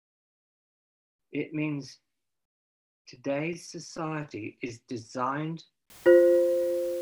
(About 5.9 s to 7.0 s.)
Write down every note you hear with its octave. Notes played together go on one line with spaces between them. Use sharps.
F4 C5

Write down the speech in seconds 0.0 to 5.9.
It means today's society is designed